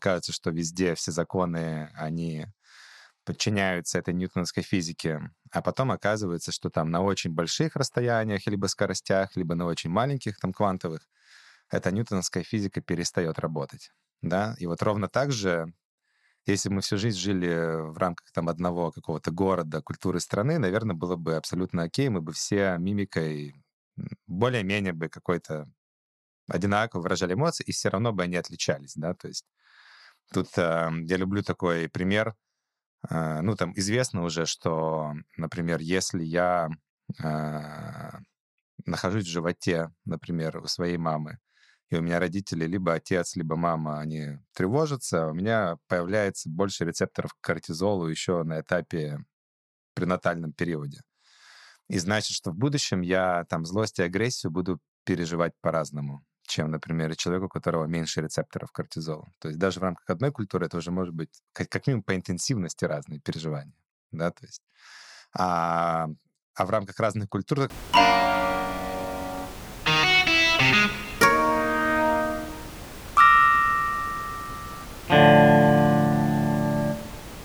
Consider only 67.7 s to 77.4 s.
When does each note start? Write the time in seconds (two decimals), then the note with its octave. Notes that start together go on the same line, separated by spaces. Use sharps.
67.94 F#2 A#3 D4 F5 A#5 B5
69.87 D#3
70.04 F#4
70.27 E4
70.60 C3
70.73 G#3
71.21 A#3 D#4 A#4 C#5
73.17 D6 E6 F6 A#6
75.10 A2 D3 F3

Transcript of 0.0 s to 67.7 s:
кажется, что везде все законы, они подчиняются этой ньютоновской физике, а потом оказывается, что там на очень больших расстояниях, либо скоростях, либо на очень маленьких, там квантовых, эта ньютоновская физика перестает работать. Да? И вот ровно так же, если мы всю жизнь жили в рамках там одного какого-то города, культуры страны, наверное, было бы абсолютно окей, мы бы все мимикой более-менее бы какой-то одинаково выражали эмоции, и все равно бы они отличались, да, то есть тут э, я люблю такой пример, ну, там известно уже, что, например, если я э, нахожусь в животе, например, у своей мамы, и у меня родители, либо отец, либо мама, они тревожатся, у меня появляется больше рецепторов к кортизолу еще на этапе пренатальном периоде. И значит, что в будущем я там злость и агрессию буду переживать по-разному, чем, например, человеку, у которого меньше рецепторов кортизола. То есть даже в рамках одной культуры это уже может быть как, как минимум по интенсивности разные переживания. Да, то есть а а в рамках разных культур